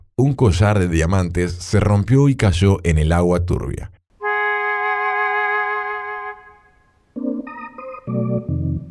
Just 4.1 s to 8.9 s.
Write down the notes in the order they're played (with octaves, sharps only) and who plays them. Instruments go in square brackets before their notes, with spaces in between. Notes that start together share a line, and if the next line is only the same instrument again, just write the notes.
[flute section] G#4 F#5 C6
[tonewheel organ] A#3 C4 D4
A#5 D#6
C5 D#6
B2 F#3 A3 D5
F2 C3 D#3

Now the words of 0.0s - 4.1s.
un collar de diamantes, se rompió y cayó en el agua turbia.